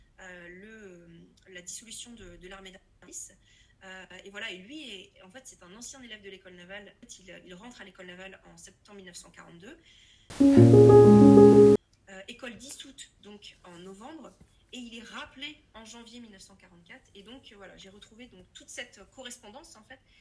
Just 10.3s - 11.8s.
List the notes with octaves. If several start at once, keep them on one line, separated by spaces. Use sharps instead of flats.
C#4
A#2
G#4
G#4
G#3
C#4
G#4
G#4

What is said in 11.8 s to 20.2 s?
école dissoute donc en novembre, et il est rappelé en janvier 1944. Et donc voilà, j'ai retrouvé donc toute cette correspondance en fait